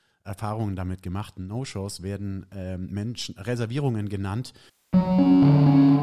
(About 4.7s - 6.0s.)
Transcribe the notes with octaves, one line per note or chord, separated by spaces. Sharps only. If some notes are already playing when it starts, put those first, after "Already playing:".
F#3
C#4
D3
C#4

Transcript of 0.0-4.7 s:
Erfahrungen damit gemacht. No-Shows werden äh, Menschen, Reservierungen genannt,